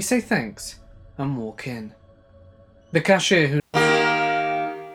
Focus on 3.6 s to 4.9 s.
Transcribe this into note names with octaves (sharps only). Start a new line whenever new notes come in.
D#3 A#3 G4